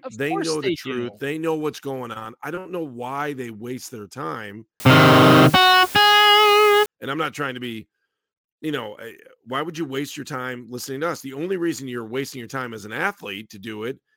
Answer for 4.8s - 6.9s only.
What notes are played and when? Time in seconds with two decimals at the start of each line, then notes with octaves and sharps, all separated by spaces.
4.86 C3 D#3
5.54 F#4
5.96 G#4